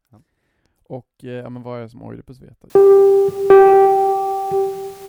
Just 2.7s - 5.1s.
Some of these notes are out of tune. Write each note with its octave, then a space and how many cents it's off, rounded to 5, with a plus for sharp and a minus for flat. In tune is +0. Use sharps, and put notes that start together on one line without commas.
G4 +10
G4 -10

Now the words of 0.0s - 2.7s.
Ja. och eh, ja, men vad är det som Oidipus vet då?